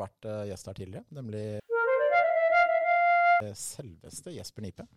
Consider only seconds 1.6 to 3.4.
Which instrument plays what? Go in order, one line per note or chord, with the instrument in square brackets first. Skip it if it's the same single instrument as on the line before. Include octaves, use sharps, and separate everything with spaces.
[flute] A#4
C5
D5
F5
E5
E5
F5
E5
F5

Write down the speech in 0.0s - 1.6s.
vært gjest her tidligere, nemlig